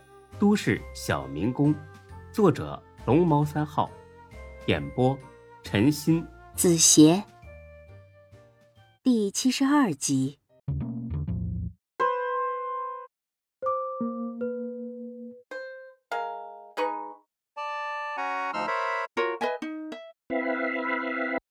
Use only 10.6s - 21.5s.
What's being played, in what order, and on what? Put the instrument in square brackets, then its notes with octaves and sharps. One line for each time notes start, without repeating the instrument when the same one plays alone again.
[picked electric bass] D#2 C#3
B2 A3 A#3 C#4
E2 D3
B1 E2 A2 F3
[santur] B4 C5
[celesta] C5 D6
[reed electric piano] A#3
[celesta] B4
[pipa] C5
G#3 A#4 F5
G#3 D#4 B4 C#6
[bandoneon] D5 A5
C#4 F#4 F#5 G#5 A#5
D2 F3 D#4 C6 E6 F6
A#4 C5 C#5 E5 B5
[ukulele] F4 F#4 A#4 C#5
B4 D#5 E5 G#5
D#4
E5
[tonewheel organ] C4 E4 B4 E5 F5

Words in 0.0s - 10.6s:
《都市小民工》，作者龙猫三号，演播陈鑫、子邪，第七十二集。